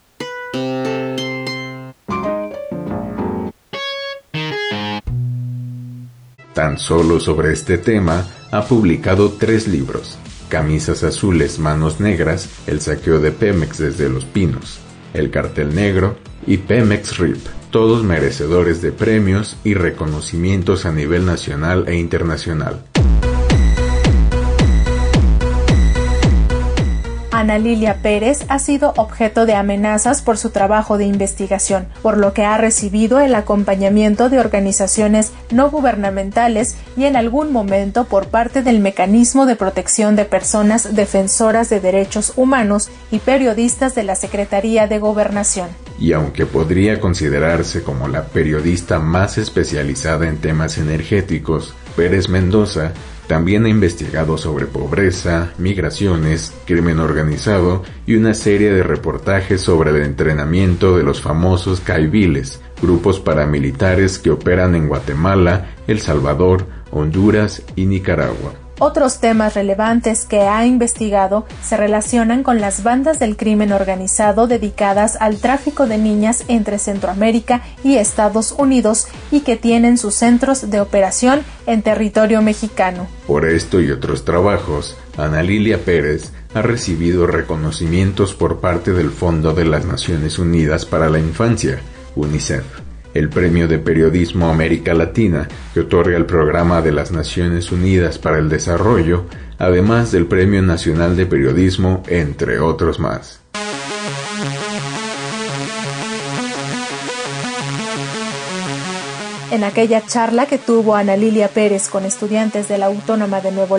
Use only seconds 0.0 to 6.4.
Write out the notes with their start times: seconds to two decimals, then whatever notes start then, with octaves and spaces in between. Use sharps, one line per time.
0.20 B4
0.54 C3
0.85 A4
1.18 C6
1.47 C6
2.08 C#2 F#3 C6 D6 D7
2.23 G#3 D#4 G#4 D#5 C6
2.51 C#5 D5
2.71 D3 F3
2.86 A#1 G#2
3.18 F2 G#2 F#3 G#3 A#3
3.74 C#5
4.34 D#3
4.52 G#4
4.71 G#2
5.07 B2